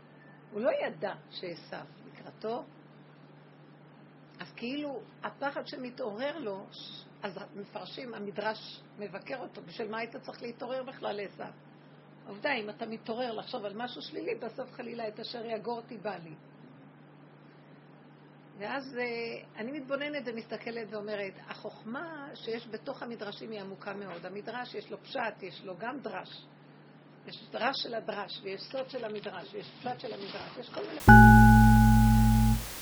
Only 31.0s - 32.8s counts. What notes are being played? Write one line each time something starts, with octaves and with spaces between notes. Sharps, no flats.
G#1 A#2 A3 G#5 F#6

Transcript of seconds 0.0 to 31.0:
הוא לא ידע שעשיו לקראתו, אז כאילו הפחד שמתעורר לו, אז מפרשים, המדרש מבקר אותו, בשביל מה היית צריך להתעורר בכלל לעשיו? עובדה, אם אתה מתעורר לחשוב על משהו שלילי, בסוף חלילה את אשר יגור אותי בא לי. ואז אה, אני מתבוננת ומסתכלת ואומרת, החוכמה שיש בתוך המדרשים היא עמוקה מאוד. המדרש יש לו פשט, יש לו גם דרש. יש דרש של הדרש, ויש סוד של המדרש, ויש פשט של המדרש, יש כל מיני